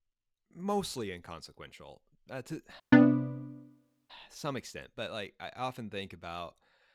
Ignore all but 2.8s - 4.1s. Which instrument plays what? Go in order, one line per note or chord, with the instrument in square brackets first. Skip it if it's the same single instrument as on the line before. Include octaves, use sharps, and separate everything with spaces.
[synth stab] C3 B3 D4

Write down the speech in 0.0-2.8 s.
mostly inconsequential uh, to